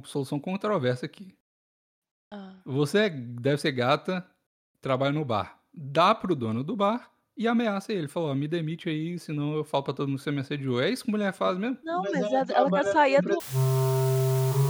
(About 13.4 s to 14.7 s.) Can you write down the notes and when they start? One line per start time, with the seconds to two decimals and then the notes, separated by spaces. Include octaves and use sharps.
13.49 C3
14.52 C#3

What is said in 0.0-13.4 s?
solução controversa aqui. Ah. Você é- deve ser gata, trabalha no bar. Dá pro dono do bar e ameaça ele. Falou, ó, me demite aí, senão eu falo pra todo mundo que você me assediou. É isso que mulher faz mesmo? Não, mas, Mas ela, ela trabalha quer sair numa do